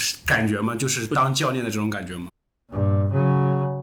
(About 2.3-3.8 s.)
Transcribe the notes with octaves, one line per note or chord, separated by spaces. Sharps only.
G2 A#2
C#3 F#3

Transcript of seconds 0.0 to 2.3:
感觉吗？就是当教练的这种感觉吗？